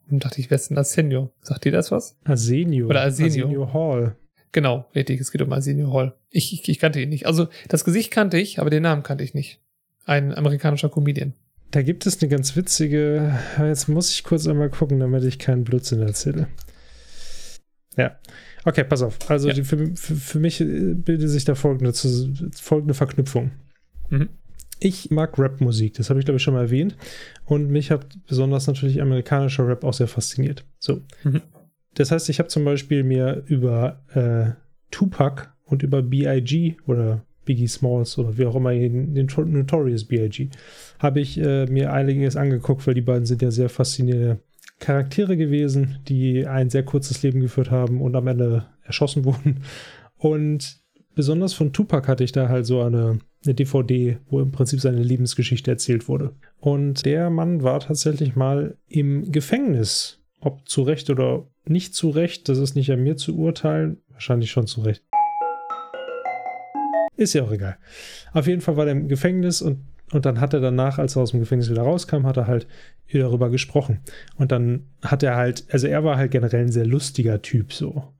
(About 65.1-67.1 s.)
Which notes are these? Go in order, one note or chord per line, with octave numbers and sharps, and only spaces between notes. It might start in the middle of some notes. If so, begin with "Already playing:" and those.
G#5
B4
E6
C5
B4
F#5
F#5
D4
E5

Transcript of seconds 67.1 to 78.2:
Ist ja auch egal. Auf jeden Fall war er im Gefängnis und, und dann hat er danach, als er aus dem Gefängnis wieder rauskam, hat er halt darüber gesprochen. Und dann hat er halt, also er war halt generell ein sehr lustiger Typ so